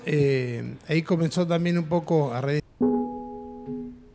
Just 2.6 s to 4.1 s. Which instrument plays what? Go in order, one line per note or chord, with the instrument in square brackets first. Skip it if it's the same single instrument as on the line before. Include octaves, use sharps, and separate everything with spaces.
[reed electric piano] B3 G#4